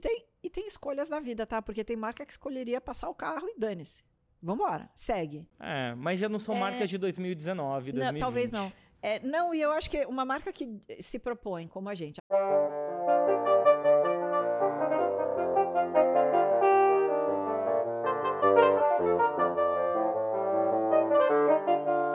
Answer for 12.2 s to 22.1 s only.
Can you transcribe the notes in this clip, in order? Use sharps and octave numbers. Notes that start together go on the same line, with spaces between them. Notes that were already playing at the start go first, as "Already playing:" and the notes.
G3
D3
D3
F3
D4 F4
A#2 G4
G3 D5
D3 D5
D3 D5
F3 D5
D4
D5
A#2
D3 G4
C4 D#4
D#4
G2 F4
C3 D#4
F2 F4
F2 G4
F3 F4
C4 D#4
D3 F4
G3 F4
A#2
G4
A#2
D#3
D4
G2
A3
A#2
A#2
D3 C5
G2 C5
G2 D5
A#4
D3 C5
A4
D4
F4
F2
A4
D3 A#4
F2 D5
F2 D5
F3
A2
A2
G3
A2
A2
G3 D#5
D4 D5
C5
D3
G3 D#4
D3 F4
D3 F4